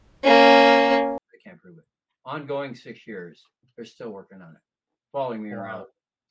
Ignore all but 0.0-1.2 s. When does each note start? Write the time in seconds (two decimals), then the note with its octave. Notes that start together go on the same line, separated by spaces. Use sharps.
0.23 A#3 C#4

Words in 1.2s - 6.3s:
I can't prove it. Ongoing six years. They're still working on it, following me Wow. around.